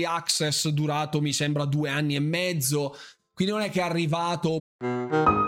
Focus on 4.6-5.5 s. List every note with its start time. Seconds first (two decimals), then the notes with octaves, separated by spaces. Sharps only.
4.82 B2
5.12 D#3
5.26 G#2 D#6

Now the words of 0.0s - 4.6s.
access durato mi sembra due anni e mezzo. Quindi non è che è arrivato,